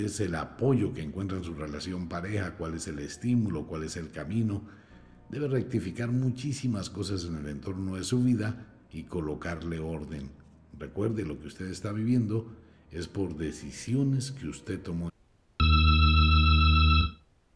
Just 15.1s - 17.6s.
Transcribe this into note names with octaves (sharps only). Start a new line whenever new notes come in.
D#2 E6